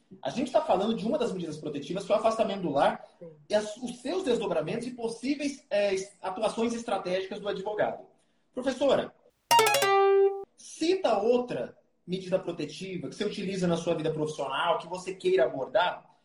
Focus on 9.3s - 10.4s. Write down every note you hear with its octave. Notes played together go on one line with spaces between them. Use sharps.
A#5
A4
G#5
C#5
G4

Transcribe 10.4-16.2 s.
cita outra medida protetiva que você utiliza na sua vida profissional, que você queira abordar.